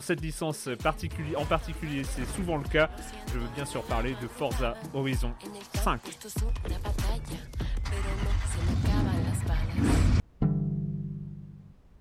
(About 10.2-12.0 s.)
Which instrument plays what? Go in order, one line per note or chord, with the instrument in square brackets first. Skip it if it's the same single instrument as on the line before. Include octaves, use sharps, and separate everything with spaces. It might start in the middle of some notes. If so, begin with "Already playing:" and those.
[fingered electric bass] G1 D3 E3 G3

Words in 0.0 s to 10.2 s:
cette licence particulier, en particulier, c'est souvent le cas. Je veux bien sûr parler de Forza Horizon 5.